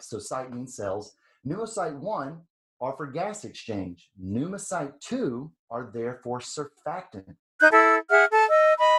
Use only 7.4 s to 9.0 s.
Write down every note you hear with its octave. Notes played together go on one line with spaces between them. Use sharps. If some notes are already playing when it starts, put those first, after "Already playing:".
D#4 F#6 G6
E4 A4 E6
G#4 E5 F#5 F6
A4 A5
D#5 E6
D#5 B5